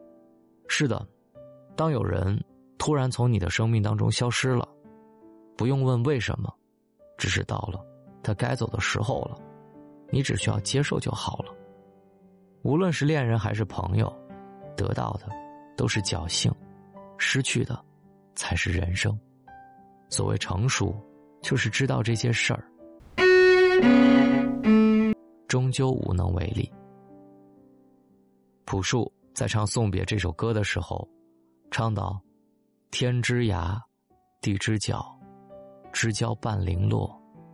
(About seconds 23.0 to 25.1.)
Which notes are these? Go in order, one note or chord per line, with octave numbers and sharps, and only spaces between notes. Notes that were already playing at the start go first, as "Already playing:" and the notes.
F#4
C#3 B3
A3